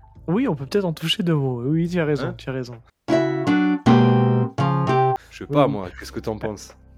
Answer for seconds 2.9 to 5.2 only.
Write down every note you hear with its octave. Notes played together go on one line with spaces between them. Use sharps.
C#3 E4 F#4 E5
F#3 D4
B2 G#3 A#3 C4 G4
C#3 F3
C3 G4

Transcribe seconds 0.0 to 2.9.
Oui, on peut peut-être en toucher deux mots. Oui, tu as raison, Hein tu as raison.